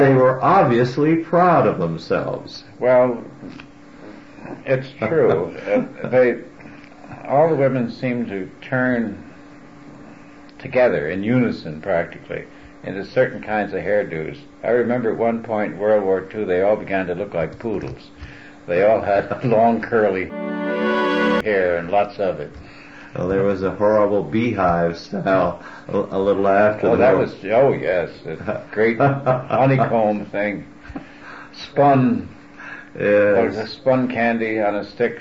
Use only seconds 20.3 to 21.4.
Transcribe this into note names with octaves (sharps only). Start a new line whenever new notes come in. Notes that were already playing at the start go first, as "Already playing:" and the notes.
Already playing: F#3 A3 D4
B4 C#5